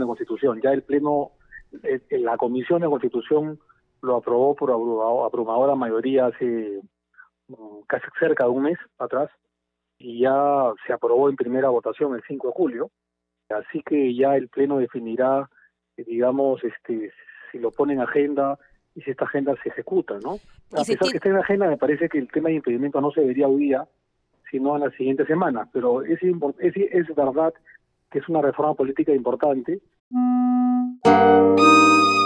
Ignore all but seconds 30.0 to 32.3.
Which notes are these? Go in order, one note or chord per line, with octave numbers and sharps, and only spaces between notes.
B3
G2 A#3 F#5
D#4 D#6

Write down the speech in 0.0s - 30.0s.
Constitución. Ya el Pleno, eh, la Comisión de Constitución lo aprobó por abrumadora mayoría hace mm, casi cerca de un mes atrás y ya se aprobó en primera votación el 5 de julio. Así que ya el Pleno definirá, eh, digamos, este si lo pone en agenda y si esta agenda se ejecuta, ¿no? A pesar que esté en agenda, me parece que el tema de impedimento no se debería hoy día, sino en la siguiente semana. Pero es, es, es verdad que es una reforma política importante,